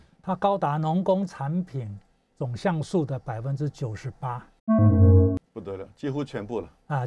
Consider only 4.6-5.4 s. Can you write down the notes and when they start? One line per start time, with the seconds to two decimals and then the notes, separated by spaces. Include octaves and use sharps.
4.68 A3
4.78 G#2
4.89 F#2
5.00 F#2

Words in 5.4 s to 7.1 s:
不得了，几乎全部了啊！